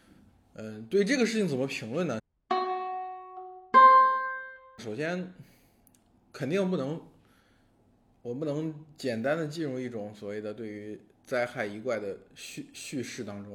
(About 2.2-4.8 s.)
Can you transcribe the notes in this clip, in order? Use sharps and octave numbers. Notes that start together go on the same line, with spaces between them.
F#4
C5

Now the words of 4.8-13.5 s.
首先。肯定不能，我不能简单的进入一种所谓的对于灾害一贯的叙叙事当中。